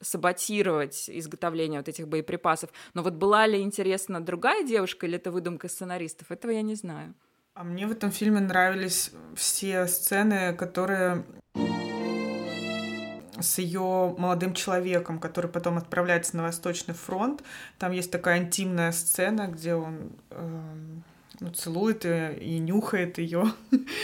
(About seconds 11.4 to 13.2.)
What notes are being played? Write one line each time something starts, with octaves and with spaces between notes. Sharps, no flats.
A2 F3 A#3 D4 A#4
C5
E5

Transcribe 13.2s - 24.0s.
с ее молодым человеком, который потом отправляется на Восточный фронт. Там есть такая интимная сцена, где он э, ну, целует и, и нюхает ее.